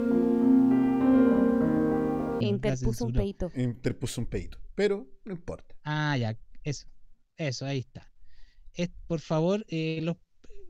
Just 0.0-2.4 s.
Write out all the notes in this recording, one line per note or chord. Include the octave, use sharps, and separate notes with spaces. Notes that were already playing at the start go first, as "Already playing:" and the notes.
Already playing: A#3 C4
F3
C3
G4
C4 C#4
A#3
G3 C4
D#3
G4
A#3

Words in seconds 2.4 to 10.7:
la interpuso un peito. Interpuso un peito, pero no importa. Ah, ya, eso. Eso, ahí está. Es, por favor, eh, los-